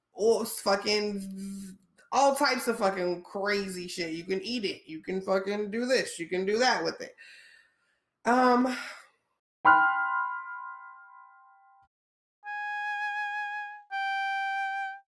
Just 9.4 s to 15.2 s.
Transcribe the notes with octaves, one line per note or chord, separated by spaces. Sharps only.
G5 B5 C6 F6 F#6
G#5
G5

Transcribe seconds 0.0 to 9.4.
oh fucking all types of fucking crazy shit. You can eat it. You can fucking do this. You can do that with it. Um